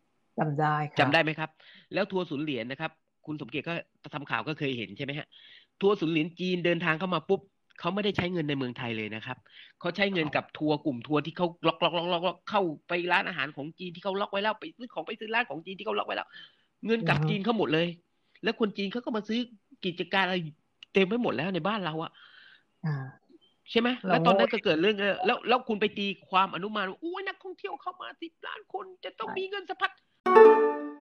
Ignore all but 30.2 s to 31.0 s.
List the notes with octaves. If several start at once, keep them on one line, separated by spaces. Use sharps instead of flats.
F#4
A4
D4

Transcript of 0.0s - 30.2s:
จำได้ครับจำได้ไหมครับแล้วทัวร์ศูนย์เหรียญนะครับคุณสมเกียรติก็ทำข่าวก็เคยเห็นใช่ไหมฮะทัวร์ศูนย์เหรียญจีนเดินทางเข้ามาปุ๊บเขาไม่ได้ใช้เงินในเมืองไทยเลยนะครับเขาใช้เงินกับทัวร์กลุ่มทัวร์ที่เขาล็อกล็อกล็อกล็อกล็อกเข้าไปร้านอาหารของจีนที่เขาล็อกไว้แล้วไปซื้อของไปซื้อร้านของจีนที่เขาล็อกไว้แล้วเงินกลับจีนเขาหมดเลยแล้วคนจีนเขาก็มาซื้อกิจการอะไรเต็มไปหมดแล้วในบ้านเราอะอ่าใช่ไหมเราแล้วตอนนั้นก็เกิดเรื่องเออแล้วแล้วคุณไปตีความอนุมานว่าอุ้ยนักท่องเที่ยวเข้ามาสิบล้านคนจะต้องมีเงินสะพัด